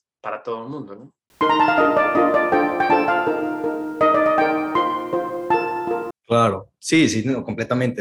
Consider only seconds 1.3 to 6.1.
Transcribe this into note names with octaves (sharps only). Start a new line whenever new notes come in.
D#4 A#4 C6
A#5
A5
F5
D4 F4 A#4 D#5
D5
D4 F4 A#4 D#5
D5
D4 F4 A4 C5 G5
G5
D4 F4 A4 C5 A5
F5
D#4 A#4
D#4 A#4
D#4 A#4 D#5
D5
D#5
D#4 A#4 G5
F4 C5 C6
F4 C5
F4 A#4 A5
F4 A#4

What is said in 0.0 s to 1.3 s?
para todo el mundo, ¿no?